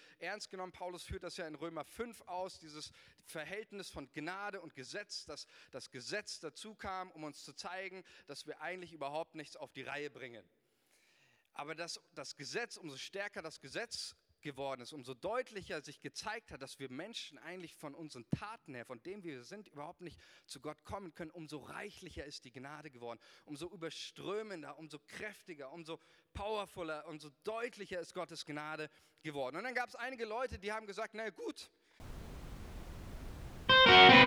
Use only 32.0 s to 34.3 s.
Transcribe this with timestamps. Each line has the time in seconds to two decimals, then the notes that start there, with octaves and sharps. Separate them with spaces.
33.69 C5
33.86 F#4 A#4
34.09 C4 B4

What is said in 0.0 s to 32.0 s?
ernst genommen. Paulus führt das ja in Römer 5 aus, dieses Verhältnis von Gnade und Gesetz, dass das Gesetz dazu kam, um uns zu zeigen, dass wir eigentlich überhaupt nichts auf die Reihe bringen. Aber dass das Gesetz, umso stärker das Gesetz geworden ist, umso deutlicher sich gezeigt hat, dass wir Menschen eigentlich von unseren Taten her, von dem wir sind, überhaupt nicht zu Gott kommen können, umso reichlicher ist die Gnade geworden, umso überströmender, umso kräftiger, umso powervoller, umso deutlicher ist Gottes Gnade geworden. Und dann gab es einige Leute, die haben gesagt, na gut,